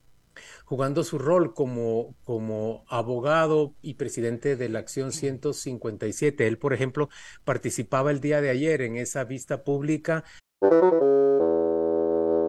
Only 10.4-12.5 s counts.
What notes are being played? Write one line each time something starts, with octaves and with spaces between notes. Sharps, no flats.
G2
E3
F#3
E3
C#3
E2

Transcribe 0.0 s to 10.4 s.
jugando su rol como, como abogado y presidente de la Acción 157. Él, por ejemplo, participaba el día de ayer en esa vista pública